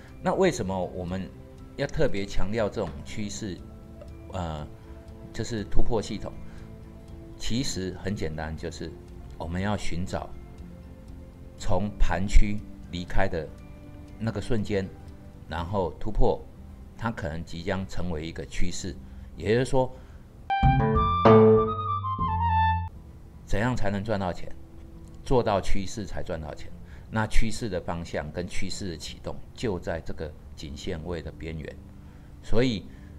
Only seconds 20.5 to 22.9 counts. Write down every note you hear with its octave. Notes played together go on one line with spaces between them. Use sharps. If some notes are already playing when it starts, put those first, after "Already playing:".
Already playing: G5
C3
A2
F2 D6
A2
G2 D6
D#6
D#6
D6
C6
F2 C6
A5
A#5
A5